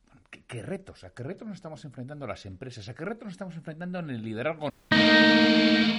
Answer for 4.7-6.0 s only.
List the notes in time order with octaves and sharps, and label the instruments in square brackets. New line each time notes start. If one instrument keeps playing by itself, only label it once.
[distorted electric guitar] A3 A#3 [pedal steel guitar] D#4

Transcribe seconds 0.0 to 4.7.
¿qué, qué retos? ¿A qué retos nos estamos enfrentando las empresas? ¿A qué retos nos estamos enfrentando en el liderazgo?